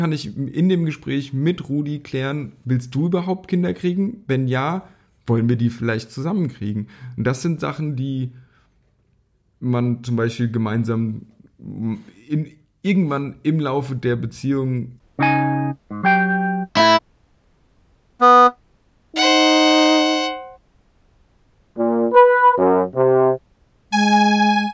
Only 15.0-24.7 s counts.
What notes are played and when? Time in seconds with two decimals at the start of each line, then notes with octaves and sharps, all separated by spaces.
15.19 C#3 D#4 G#5
15.91 G#2
16.03 F#3 G4 G5
16.77 A2 E4
18.21 B3
19.16 D#4 C5 F#5
21.78 A#2
22.13 B4
22.58 F#2
22.95 C3
23.92 G#3 G#5